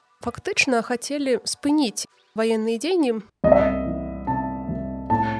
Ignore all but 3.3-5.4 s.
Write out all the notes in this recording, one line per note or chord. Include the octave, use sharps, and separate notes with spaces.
C2 D#5
E5
D#5
E3
C3 A5
C2
A2 A5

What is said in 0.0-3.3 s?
фактычна хацелі спыніць ваенныя дзеянні